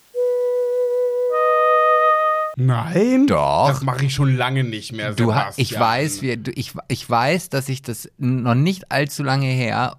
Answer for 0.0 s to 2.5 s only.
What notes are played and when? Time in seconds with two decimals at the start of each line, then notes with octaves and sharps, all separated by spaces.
0.15 B4
1.32 D#5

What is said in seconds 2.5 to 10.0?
Nein? Doch. Das mache ich schon lange nicht mehr. Du, ich weiß, wir, ich, ich weiß, dass ich das noch nicht allzu lange her,